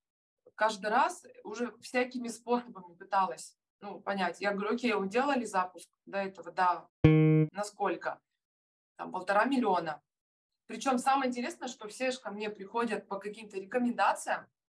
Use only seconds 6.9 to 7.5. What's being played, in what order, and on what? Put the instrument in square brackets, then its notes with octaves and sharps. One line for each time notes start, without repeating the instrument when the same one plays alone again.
[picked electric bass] D#3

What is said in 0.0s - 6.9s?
каждый раз уже всякими способами пыталась ну, понять. Я говорю, окей, вы делали запуск до этого? Да.